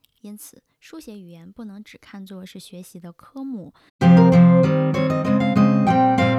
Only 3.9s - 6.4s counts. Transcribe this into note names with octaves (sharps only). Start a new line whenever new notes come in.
C3 F3 C4 G4
A#4
C3 F3 C4 C5
D#3 G3 C4
D#3 G3 C4 C#5
D#5
C#3 G#3 C4 D#5
F5
C#3 G#3 C4 D#5
A#2 G3 C4 G5
A#2 G3 C4 F5